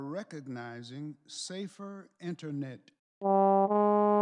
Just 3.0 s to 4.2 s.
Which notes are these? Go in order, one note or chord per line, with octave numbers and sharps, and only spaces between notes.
G3
G#3